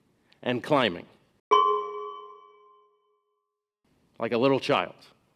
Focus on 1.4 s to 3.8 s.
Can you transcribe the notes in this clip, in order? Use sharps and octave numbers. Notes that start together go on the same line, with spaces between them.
G#4 C6